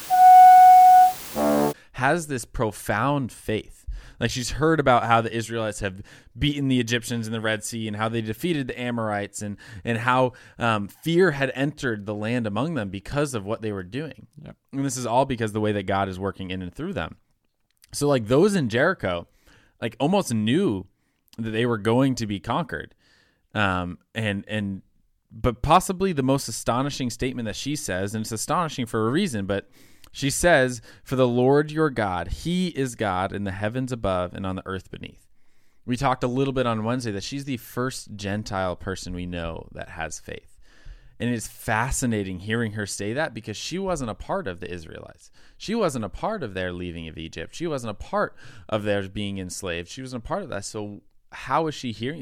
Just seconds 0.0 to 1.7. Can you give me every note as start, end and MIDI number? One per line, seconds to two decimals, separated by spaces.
0.12 1.06 78
1.35 1.67 38